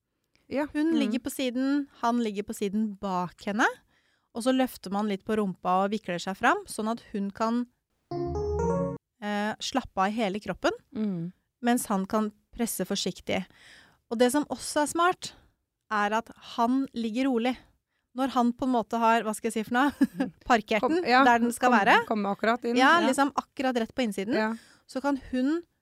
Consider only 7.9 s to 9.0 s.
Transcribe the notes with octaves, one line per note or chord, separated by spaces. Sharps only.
C#3 F4
D#2
G#4
D#2
F3 A#4
C#5
C#3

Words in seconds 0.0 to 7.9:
Ja. Hun Mm. ligger på siden, han ligger på siden bak henne, og så løfter man litt på rumpa og vikler seg fram, sånn at hun kan